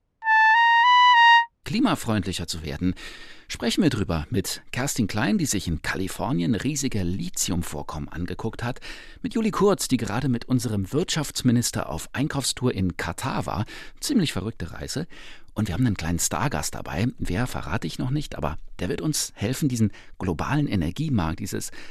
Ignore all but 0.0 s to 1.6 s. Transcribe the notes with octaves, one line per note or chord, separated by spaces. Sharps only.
A5
A#5
B5
A#5